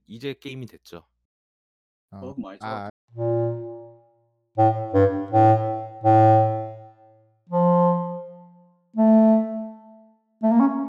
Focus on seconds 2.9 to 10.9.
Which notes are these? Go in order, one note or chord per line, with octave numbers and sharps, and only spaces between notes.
A#2
A2
G2
A2
A2
F3
A3
A3
A#3
C#4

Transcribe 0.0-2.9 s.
이제 게임이 됐죠. 어. 버그 많이 아,